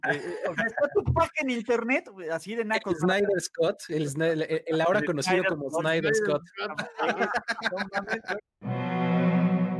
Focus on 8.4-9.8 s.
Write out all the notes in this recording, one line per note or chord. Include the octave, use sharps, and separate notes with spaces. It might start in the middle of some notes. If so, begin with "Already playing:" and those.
B2 F3 F#3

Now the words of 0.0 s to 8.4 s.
Eh, eh, o sea, está tu pack en internet, así de nacos. Snyder Scott, el, ahora conocido como Snyder Scott. No mames,